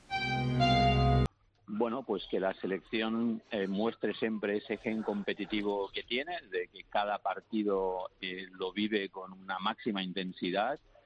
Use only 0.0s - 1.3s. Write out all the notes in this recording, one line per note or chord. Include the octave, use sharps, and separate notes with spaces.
C2 B2 G#3 G5
F5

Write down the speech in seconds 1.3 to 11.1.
Bueno, pues que la selección eh, muestre siempre ese gen competitivo que tiene, de que cada partido eh, lo vive con una máxima intensidad,